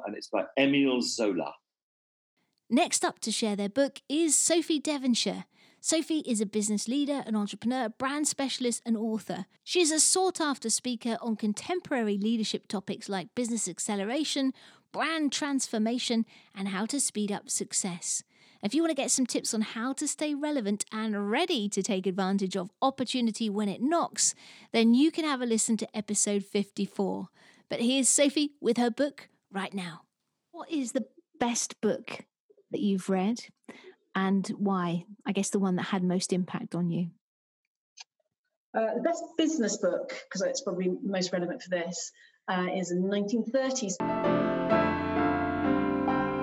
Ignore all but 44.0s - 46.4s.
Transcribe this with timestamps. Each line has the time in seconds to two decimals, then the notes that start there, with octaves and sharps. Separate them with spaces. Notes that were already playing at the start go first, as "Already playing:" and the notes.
Already playing: C3 F3 A3 D4 A5
44.09 E5
44.24 C3 F3 A3 D4 D5
44.70 F2 D3 A3 E5
45.16 F2 D3 A3 F5
45.62 D3 G3 C4
46.08 D3 G3 C4 G5